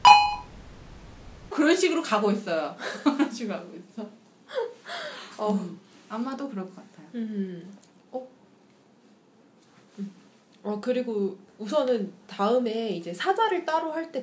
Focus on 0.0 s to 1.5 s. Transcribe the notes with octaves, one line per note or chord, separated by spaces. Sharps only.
G#5 B5